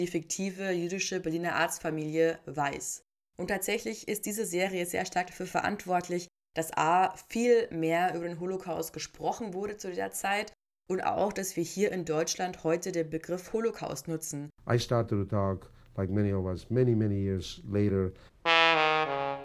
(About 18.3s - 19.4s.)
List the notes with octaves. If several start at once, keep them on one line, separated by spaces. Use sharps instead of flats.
E3
D#3
C#3